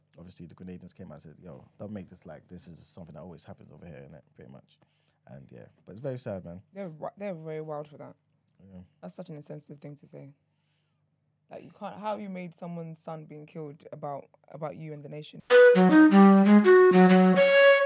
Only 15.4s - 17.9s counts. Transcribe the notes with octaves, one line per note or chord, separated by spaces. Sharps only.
B4
F#3
D#4
G3
G#3
F#4
F#3
F#3
C#5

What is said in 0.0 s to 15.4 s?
obviously the Grenadians came out and said, yo, don't make this like this is something that always happens over here, innit? Pretty much. And yeah, but it's very sad, man. They're they're very wild for that. Yeah. That's such an insensitive thing to say. Like you can't. How you made someone's son being killed about about you and the nation?